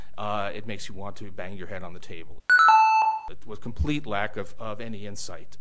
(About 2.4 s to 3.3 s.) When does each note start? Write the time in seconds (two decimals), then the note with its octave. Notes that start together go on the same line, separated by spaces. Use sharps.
2.50 F#6
2.59 E6
2.68 A5